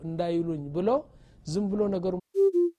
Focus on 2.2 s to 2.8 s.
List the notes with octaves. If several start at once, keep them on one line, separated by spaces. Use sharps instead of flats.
G4
F4